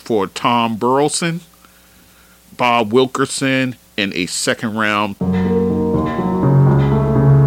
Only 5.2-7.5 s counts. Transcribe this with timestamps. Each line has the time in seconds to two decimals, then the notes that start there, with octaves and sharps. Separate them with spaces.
5.21 F#2
5.45 A#3
5.70 D#3
5.94 D#2
6.18 F#3
6.43 C#3
6.67 C#2
6.92 A3
7.15 C#3